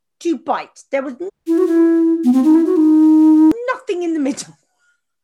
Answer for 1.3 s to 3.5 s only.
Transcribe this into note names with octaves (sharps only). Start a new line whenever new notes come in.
E4
F#4
E4
B3
C4
D#4
E4
F#4
D#4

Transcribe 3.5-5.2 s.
nothing in the middle.